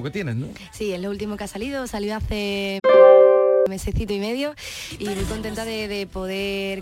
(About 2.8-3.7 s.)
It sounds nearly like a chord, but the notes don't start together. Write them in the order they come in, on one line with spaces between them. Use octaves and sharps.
C5 D5 G4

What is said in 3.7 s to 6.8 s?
mesecito y medio y muy contenta de, de poder